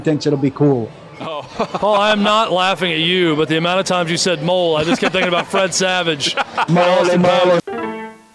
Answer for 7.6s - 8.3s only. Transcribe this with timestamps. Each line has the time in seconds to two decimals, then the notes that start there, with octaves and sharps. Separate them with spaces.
7.67 G4
7.73 A#3
7.78 E4
7.83 A3